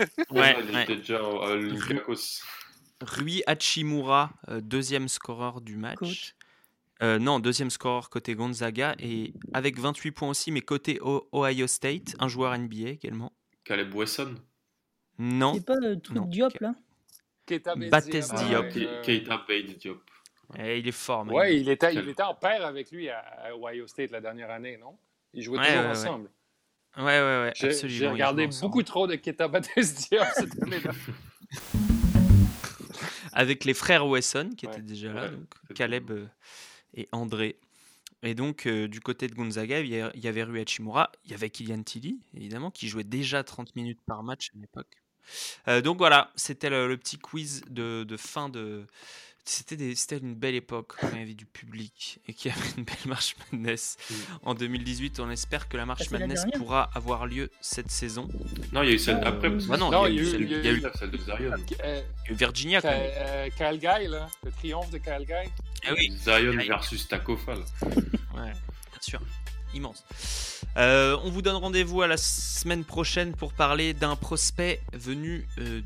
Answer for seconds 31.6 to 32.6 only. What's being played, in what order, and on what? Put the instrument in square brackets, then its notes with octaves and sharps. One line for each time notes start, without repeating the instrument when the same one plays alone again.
[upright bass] G#3
E4
F3
F#3
G2
B3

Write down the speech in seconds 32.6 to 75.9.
Avec les frères Wesson qui Ouais. étaient déjà là, Ouais, donc Caleb euh, et André. Et donc, euh, du côté de Gonzaga, il y a- il y avait Rui Hachimura, il y avait Kylian Tilly, évidemment, qui jouait déjà 30 minutes par match à l'époque. Euh, donc voilà, c'était le, le petit quiz de, de fin de. C'était des- c'était une belle époque quand il y avait du public et qu'il y avait une belle March Madness Mm. en 2018. On espère que la March c'est la Madness pourra avoir lieu cette saison. Non, il y a eu celle d'après. oui. Ah non, Non, il y a eu, celle- y a il y a eu celle de Zion. Euh, Virginia quand même. euh, Kyle Guy, là, le triomphe de Kyle Guy. Ah oui, Zion Zion. versus Takofal. Ouais, bien sûr. Immense. Euh, on vous donne rendez-vous à la semaine prochaine pour parler d'un prospect venu euh,